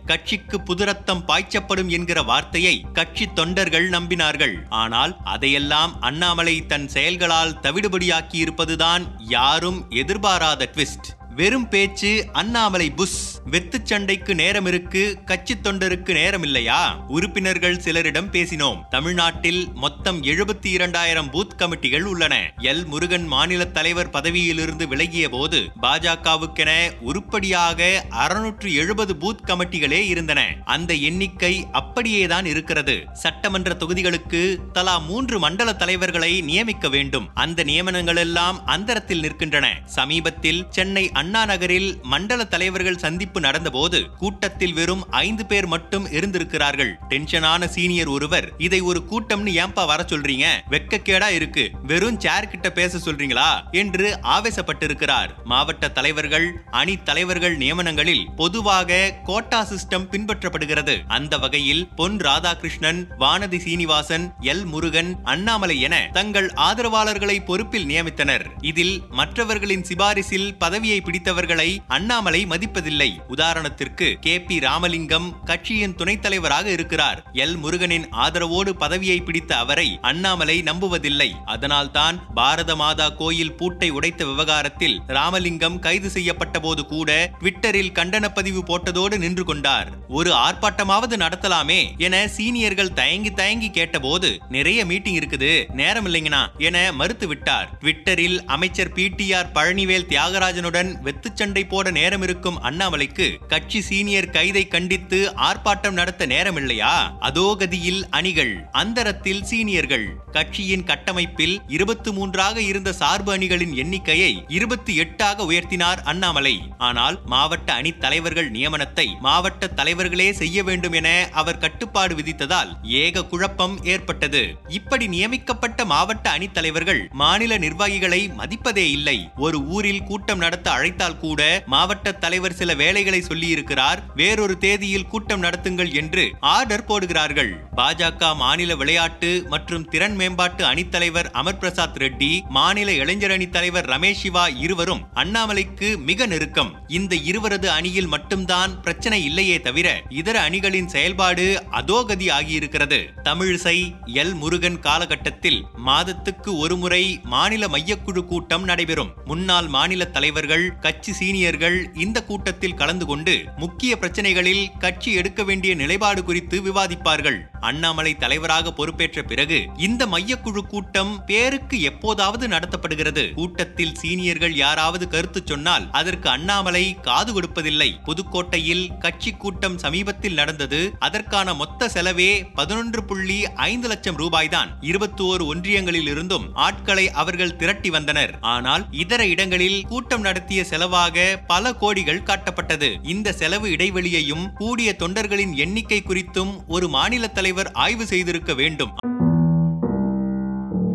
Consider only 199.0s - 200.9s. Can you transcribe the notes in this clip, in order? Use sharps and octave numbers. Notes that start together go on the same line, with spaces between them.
B3
E2
C2
D1